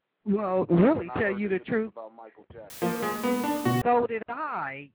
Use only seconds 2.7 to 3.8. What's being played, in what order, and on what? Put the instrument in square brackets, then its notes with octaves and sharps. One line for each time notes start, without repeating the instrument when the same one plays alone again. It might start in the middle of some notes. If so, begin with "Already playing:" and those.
[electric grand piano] F3 [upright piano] A#3
[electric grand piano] G#3
[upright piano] A#3 [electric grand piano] B3
[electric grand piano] D4
[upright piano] B2 [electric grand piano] F#4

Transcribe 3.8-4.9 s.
so did I.